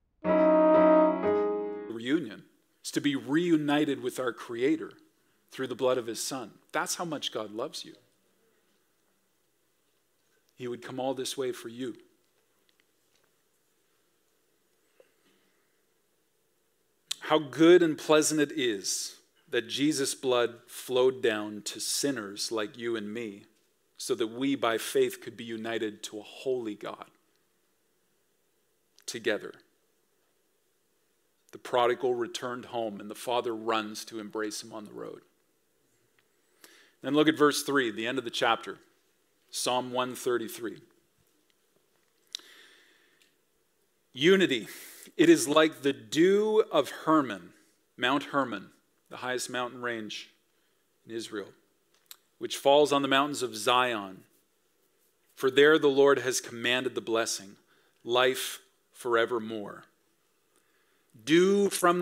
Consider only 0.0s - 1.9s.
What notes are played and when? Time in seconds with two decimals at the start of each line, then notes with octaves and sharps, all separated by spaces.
0.24 F#3 C#4 D#4 E4
0.74 F#3 C#4 E4
1.23 G#3 D#4 G#4